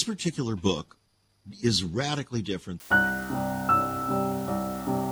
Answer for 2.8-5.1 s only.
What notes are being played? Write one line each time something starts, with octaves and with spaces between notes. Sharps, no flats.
C2 F#6
C3 G3
C2 E6
C3 G3
C2
C3 G3